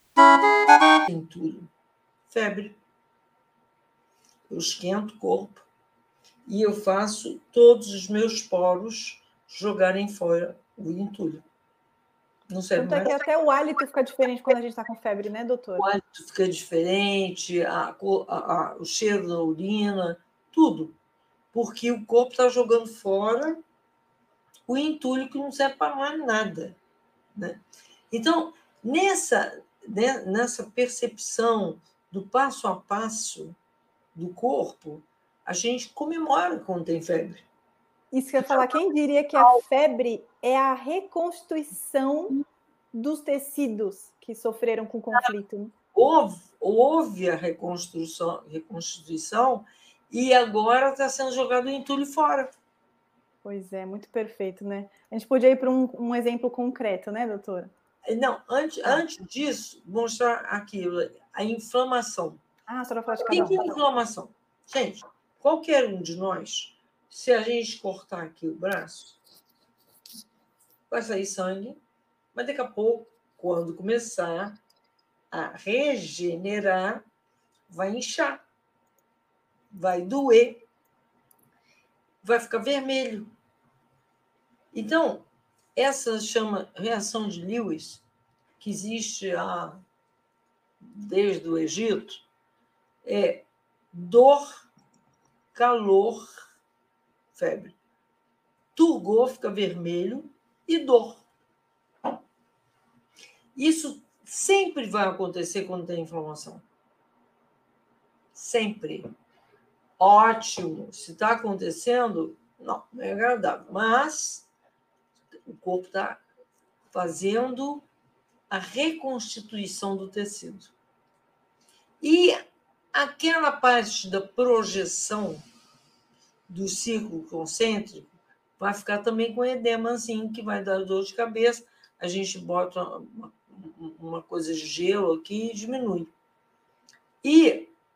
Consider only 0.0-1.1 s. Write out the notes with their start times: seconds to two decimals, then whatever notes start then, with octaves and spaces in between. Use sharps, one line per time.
0.17 C#4 E4 B5
0.43 G#4
0.68 D4 F#5 G#5
0.81 D#4 G5 C#6